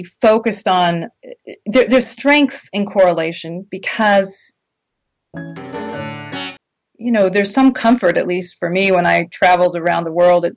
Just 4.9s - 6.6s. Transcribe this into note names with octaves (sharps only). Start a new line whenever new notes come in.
E3 C#4 G#6
F#2 C3
F#2 A3 D4 G#4 A#4
A2 D3 C#5 F#6
F#3 C#4